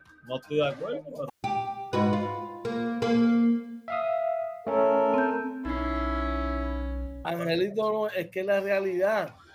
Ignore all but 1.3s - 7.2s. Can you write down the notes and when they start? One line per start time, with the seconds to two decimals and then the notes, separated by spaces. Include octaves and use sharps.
1.44 G4
1.93 G#2 F#4 B4
2.13 F4
2.65 A#3
3.02 A#3
3.88 E5 F5 D#6
4.67 A3 C#4 A4 A#4
5.14 C4 G6
5.65 B1 C#4 D#4 E4 C7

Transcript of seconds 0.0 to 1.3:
No estoy de acuerdo.